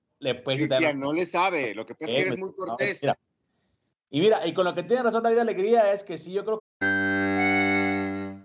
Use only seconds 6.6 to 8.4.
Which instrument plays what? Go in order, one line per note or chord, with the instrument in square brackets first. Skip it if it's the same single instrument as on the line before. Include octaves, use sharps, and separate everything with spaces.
[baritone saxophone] G2 [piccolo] G6
[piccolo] F#5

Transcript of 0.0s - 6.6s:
le Cristian, no le sabe, lo que pasa es que eres muy cortés. Y mira, y con lo que tiene razón David Alegría es que sí, yo creo